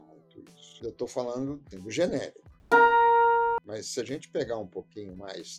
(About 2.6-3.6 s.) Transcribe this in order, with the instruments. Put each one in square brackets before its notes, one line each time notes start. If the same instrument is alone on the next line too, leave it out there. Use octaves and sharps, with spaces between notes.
[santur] A#4 A#5